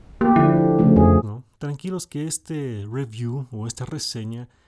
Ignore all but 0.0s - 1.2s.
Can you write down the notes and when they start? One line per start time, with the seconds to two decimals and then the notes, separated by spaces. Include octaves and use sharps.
0.21 A#3 G4
0.36 D3 F3 D4 E4
0.79 C#3 F3 A3
0.96 F2 G#4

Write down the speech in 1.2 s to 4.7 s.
¿no? Tranquilos que este review o esta reseña